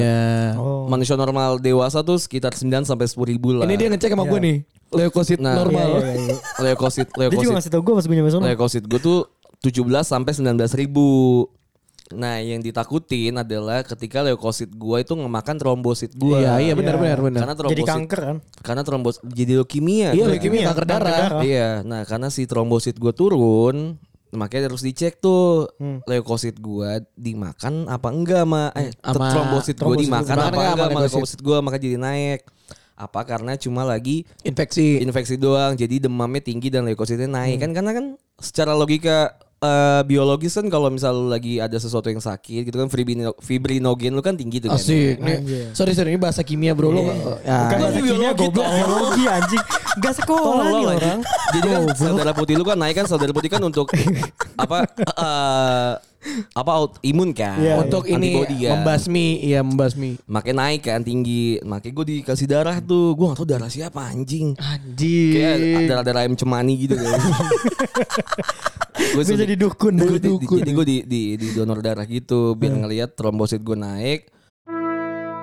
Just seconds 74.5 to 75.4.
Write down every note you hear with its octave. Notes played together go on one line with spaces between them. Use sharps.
A2 E3 E4